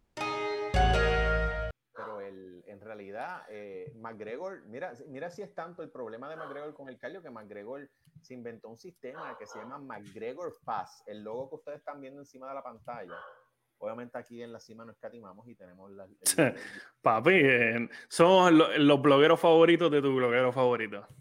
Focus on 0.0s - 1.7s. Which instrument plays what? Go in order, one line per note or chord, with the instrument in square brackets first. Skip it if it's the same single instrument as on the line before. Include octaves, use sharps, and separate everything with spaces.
[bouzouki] D#4 G#4
[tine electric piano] A1 [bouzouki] C#5 F#5
[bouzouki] A#4 D#5 F5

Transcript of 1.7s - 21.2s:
Pero el, en realidad, eh, McGregor, mira, mira si es tanto el problema de McGregor con el cardio que McGregor se inventó un sistema que se llama McGregor Fast, el logo que ustedes están viendo encima de la pantalla. Obviamente aquí en la cima no escatimamos y tenemos la, el- Papi, eh, somos lo- los blogueros favoritos de tu bloguero favorito.